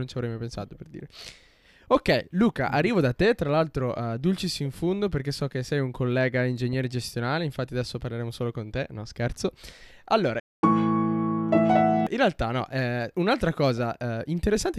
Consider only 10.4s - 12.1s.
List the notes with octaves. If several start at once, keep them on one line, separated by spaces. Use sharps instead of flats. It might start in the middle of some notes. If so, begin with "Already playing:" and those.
A2 E3 C#6
A2 E3 E5
F#5
E5